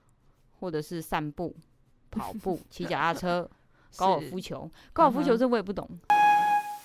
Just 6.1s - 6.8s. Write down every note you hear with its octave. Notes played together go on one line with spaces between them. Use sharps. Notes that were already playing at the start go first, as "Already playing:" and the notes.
Already playing: G#5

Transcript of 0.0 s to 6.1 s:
或者是散步、跑步、 骑脚踏车、高尔夫球，高尔夫球这我也不懂。